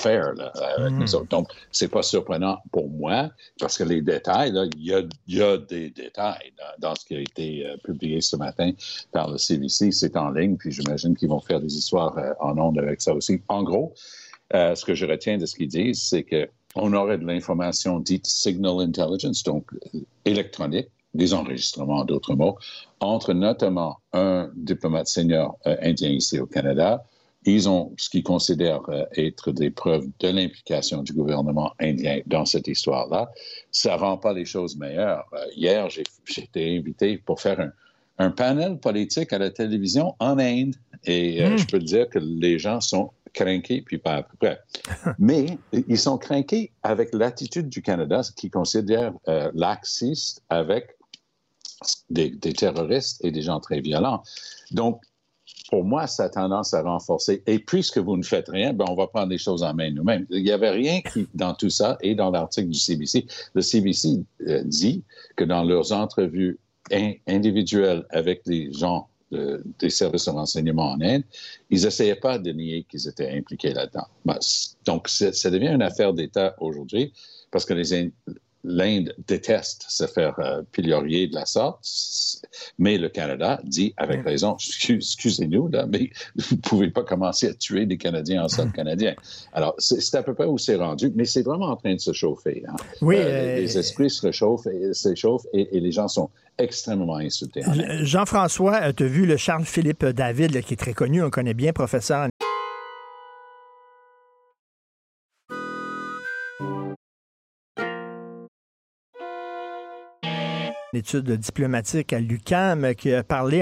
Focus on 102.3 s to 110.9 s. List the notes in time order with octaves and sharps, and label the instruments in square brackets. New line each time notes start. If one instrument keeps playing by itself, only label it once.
[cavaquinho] G#4 A#4 B4 C6
[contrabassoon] E1 [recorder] B4 [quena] D#6
[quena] G6
[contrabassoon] G2 [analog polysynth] C#3 G4 [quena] B5
[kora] F3 A#3 A#4 G5
[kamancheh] F4 B4
[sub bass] E3 [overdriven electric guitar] A#3 D#4 [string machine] D5 [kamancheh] G#5